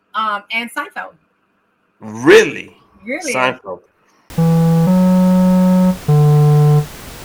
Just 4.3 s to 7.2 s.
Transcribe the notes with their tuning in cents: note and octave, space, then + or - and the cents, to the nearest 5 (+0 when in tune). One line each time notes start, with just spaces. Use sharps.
E3 +0
F#3 -10
D3 +20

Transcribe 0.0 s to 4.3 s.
um, and Seinfeld. Really? Really? Seinfeld.